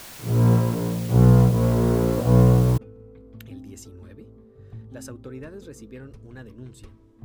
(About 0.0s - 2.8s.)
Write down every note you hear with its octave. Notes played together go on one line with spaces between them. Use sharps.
A#1
B1
A#1
B1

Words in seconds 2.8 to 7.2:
El 19, las autoridades recibieron una denuncia.